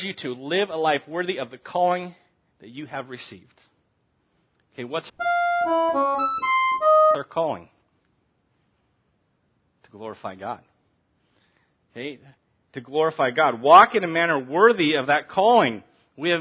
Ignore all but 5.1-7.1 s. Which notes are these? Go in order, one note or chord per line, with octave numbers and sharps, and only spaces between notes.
F5
E4
C#4
E6
C6
D#5